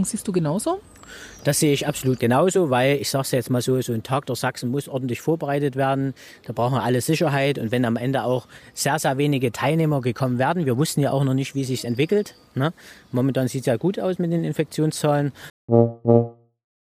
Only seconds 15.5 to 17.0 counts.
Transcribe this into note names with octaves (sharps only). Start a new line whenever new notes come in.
A#2
A#2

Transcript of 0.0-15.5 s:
Siehst du genauso? Das sehe ich absolut genauso, weil ich sage es jetzt mal so, so ein Tag der Sachsen muss ordentlich vorbereitet werden. Da brauchen wir alle Sicherheit und wenn am Ende auch sehr, sehr wenige Teilnehmer gekommen werden, wir wussten ja auch noch nicht, wie sich entwickelt. Ne? Momentan sieht es ja gut aus mit den Infektionszahlen,